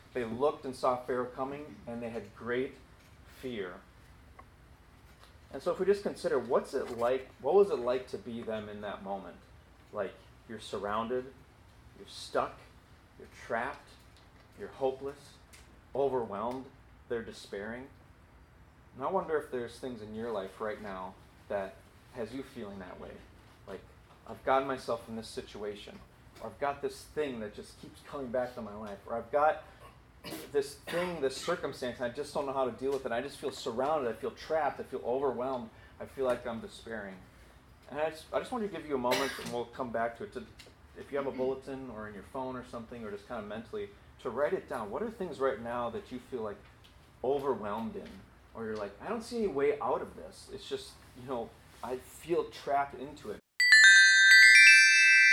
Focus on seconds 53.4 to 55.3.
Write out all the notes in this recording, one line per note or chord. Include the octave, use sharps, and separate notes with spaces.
B6
A6
G6
G6
B6
C7
D7
E7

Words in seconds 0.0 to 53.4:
They looked and saw Pharaoh coming, and they had great fear. And so if we just consider what's it like, what was it like to be them in that moment? Like you're surrounded, you're stuck, you're trapped, you're hopeless, overwhelmed, they're despairing. And I wonder if there's things in your life right now that has you feeling that way. Like, I've gotten myself in this situation, or I've got this thing that just keeps coming back to my life, or I've got this thing, this circumstance, and I just don't know how to deal with it. I just feel surrounded. I feel trapped. I feel overwhelmed. I feel like I'm despairing. And I just, I just want to give you a moment, and we'll come back to it. To, if you have a bulletin or in your phone or something, or just kind of mentally, to write it down. What are things right now that you feel like overwhelmed in? Or you're like, I don't see any way out of this. It's just, you know, I feel trapped into it.